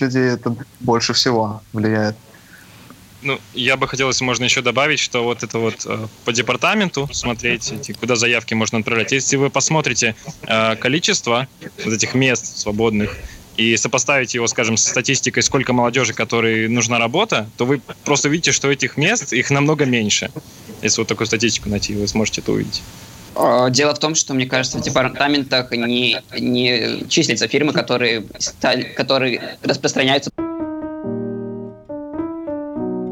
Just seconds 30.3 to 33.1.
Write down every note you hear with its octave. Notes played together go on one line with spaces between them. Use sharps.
E4
D#4
D#4
A#2 G3
D4
D#4
E4
D4
B2 F#3 D#4